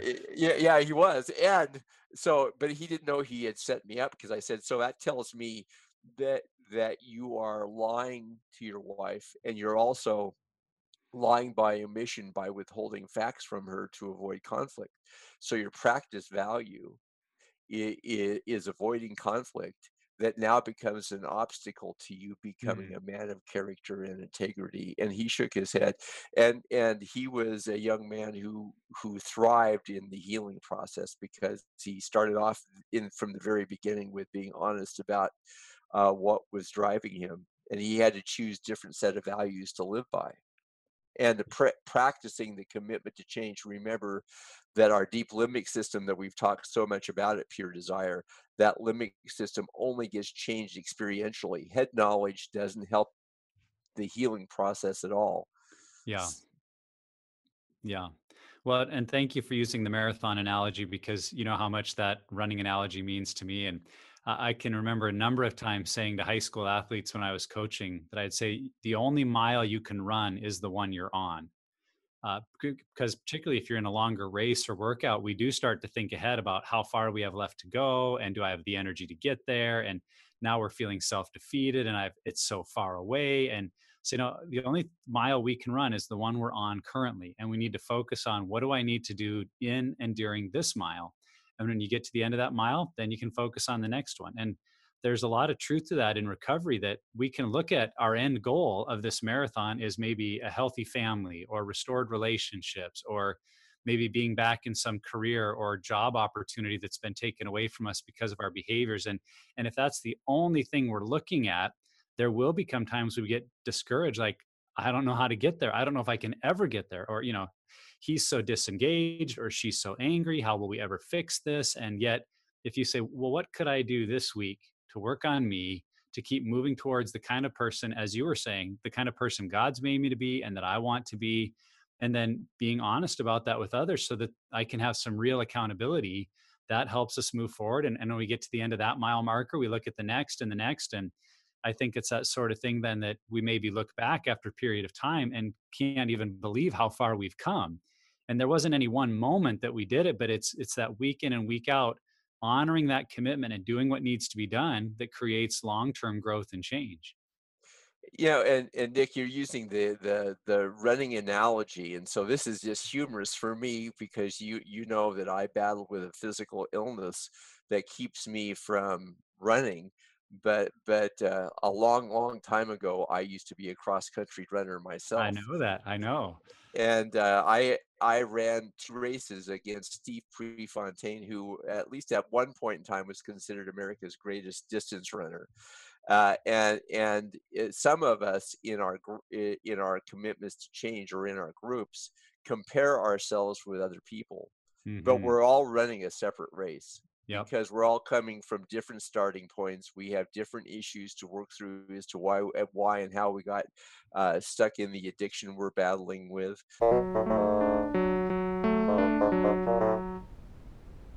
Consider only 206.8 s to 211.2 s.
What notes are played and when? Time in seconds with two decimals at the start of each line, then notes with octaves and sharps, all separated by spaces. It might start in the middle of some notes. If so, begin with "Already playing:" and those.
206.81 A#2
206.91 B2 F#3
207.14 A2
207.26 A2 A3
207.38 G#2
207.61 D4
207.94 F#3
208.30 F#3
208.64 A3
208.88 G#2
208.98 G2 D4
209.21 G#2
209.32 F#3
209.44 G#2
209.66 A#2 F#3
209.80 A2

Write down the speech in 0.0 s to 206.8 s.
Eh, yeah yeah he was and so but he didn't know he had set me up because i said so that tells me that that you are lying to your wife and you're also lying by omission by withholding facts from her to avoid conflict. So your practice value is avoiding conflict that now becomes an obstacle to you becoming mm-hmm. a man of character and integrity and he shook his head and and he was a young man who who thrived in the healing process because he started off in from the very beginning with being honest about uh, what was driving him and he had to choose different set of values to live by and the pr- practicing the commitment to change. Remember that our deep limbic system that we've talked so much about at Pure Desire, that limbic system only gets changed experientially. Head knowledge doesn't help the healing process at all. Yeah. Yeah. Well, and thank you for using the marathon analogy because you know how much that running analogy means to me. And I can remember a number of times saying to high school athletes when I was coaching that I'd say the only mile you can run is the one you're on. Uh, because particularly if you're in a longer race or workout, we do start to think ahead about how far we have left to go, and do I have the energy to get there? And now we're feeling self-defeated, and I've it's so far away. And so, you know, the only mile we can run is the one we're on currently, and we need to focus on what do I need to do in and during this mile and when you get to the end of that mile, then you can focus on the next one. And there's a lot of truth to that in recovery that we can look at our end goal of this marathon is maybe a healthy family or restored relationships or maybe being back in some career or job opportunity that's been taken away from us because of our behaviors and and if that's the only thing we're looking at there will become times we get discouraged like I don't know how to get there. I don't know if I can ever get there. Or, you know, he's so disengaged or she's so angry. How will we ever fix this? And yet, if you say, well, what could I do this week to work on me to keep moving towards the kind of person, as you were saying, the kind of person God's made me to be and that I want to be? And then being honest about that with others so that I can have some real accountability. That helps us move forward. And, and when we get to the end of that mile marker, we look at the next and the next. And I think it's that sort of thing then that we maybe look back after a period of time and can't even believe how far we've come. And there wasn't any one moment that we did it, but it's it's that week in and week out honoring that commitment and doing what needs to be done that creates long-term growth and change. You know, and, and Nick, you're using the, the the running analogy, and so this is just humorous for me because you you know that I battle with a physical illness that keeps me from running but but uh, a long long time ago i used to be a cross country runner myself. i know that i know. And uh, i i ran two races against steve prefontaine who at least at one point in time was considered america's greatest distance runner. Uh, and and it, some of us in our in our commitments to change or in our groups compare ourselves with other people mm-hmm. but we're all running a separate race yep. because we're all coming from different starting points. We have different issues to work through as to why, why, and how we got uh, stuck in the addiction we're battling with.